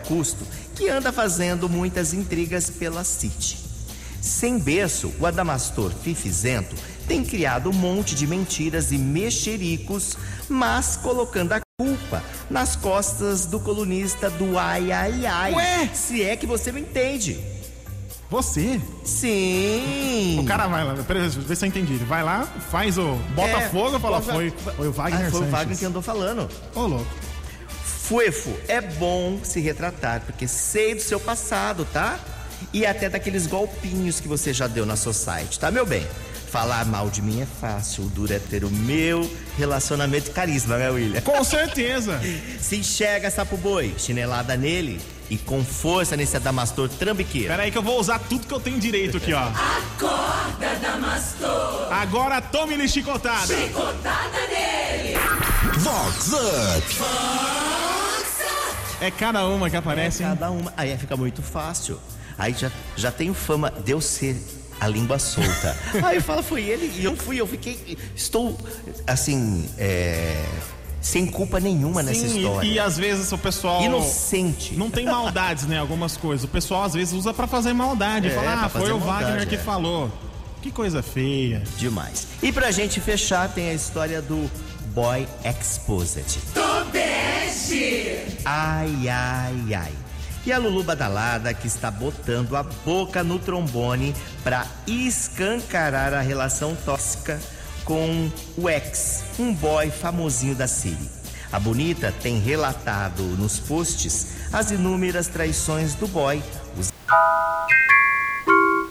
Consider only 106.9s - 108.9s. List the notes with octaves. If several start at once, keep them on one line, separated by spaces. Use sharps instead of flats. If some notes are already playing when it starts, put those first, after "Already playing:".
E5 G#5 B5 D#6 F6 F#6
G6 A#6 C7 D#7 E7
C#6 G#6 A6 B6 C7 D7
E4 G4 C6 C#6 F6 C#7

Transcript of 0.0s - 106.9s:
custo, que anda fazendo muitas intrigas pela City. Sem berço, o Adamastor Fifizento tem criado um monte de mentiras e mexericos, mas colocando a culpa nas costas do colunista do Ai Ai Ai. Ué? Se é que você me entende. Você? Sim. O cara vai lá, peraí, vê se eu entendi. Ele vai lá, faz o Botafogo e fala, foi, foi o Wagner Ah, foi o Sanches. Wagner que andou falando. Ô, louco. Fuefo, é bom se retratar, porque sei do seu passado, tá? E até daqueles golpinhos que você já deu na society, tá, meu bem? Falar mal de mim é fácil, o duro é ter o meu relacionamento e carisma, né, William? Com certeza. Se enxerga, sapo boi, chinelada nele e com força nesse adamastor trambiqueiro. Pera aí que eu vou usar tudo que eu tenho direito aqui, ó. Acorda, Damastor. Agora tome-lhe chicotada. Chicotada nele. Vox Up. É cada uma que aparece, É cada uma. Aí fica muito fácil. Aí já, já tenho fama de eu ser a língua solta. Aí fala, foi ele e eu fui, eu fiquei. Estou assim, é, sem culpa nenhuma nessa Sim, história. e, e às vezes o pessoal. Inocente. Não tem maldades, né? Algumas coisas. O pessoal às vezes usa pra fazer maldade. É, Fala, ah, foi o maldade, Wagner que é. falou. Que coisa feia. Demais. E pra gente fechar, tem a história do Boy Exposed. Tobeste. Ai, ai, ai. E a Lulu Badalada que está botando a boca no trombone para escancarar a relação tóxica com o ex, um boy famosinho da Siri. A Bonita tem relatado nos posts as inúmeras traições do boy, os